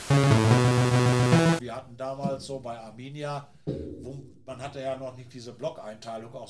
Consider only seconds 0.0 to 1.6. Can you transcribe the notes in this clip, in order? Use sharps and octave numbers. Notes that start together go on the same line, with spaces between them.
C#3
A2
B2
B2
E3